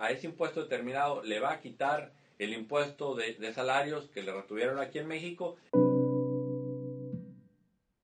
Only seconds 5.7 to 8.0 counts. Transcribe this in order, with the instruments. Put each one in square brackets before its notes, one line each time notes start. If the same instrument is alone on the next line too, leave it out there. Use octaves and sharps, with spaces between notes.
[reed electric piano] C3 F#3 C4 D4 B4